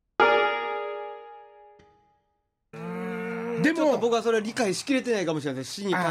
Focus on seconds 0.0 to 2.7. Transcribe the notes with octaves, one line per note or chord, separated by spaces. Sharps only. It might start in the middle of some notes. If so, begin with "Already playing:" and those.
G#4 A#4 D5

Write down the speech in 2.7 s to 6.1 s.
でちょっとも、僕はそれは理解しきれてないかもしれないです死に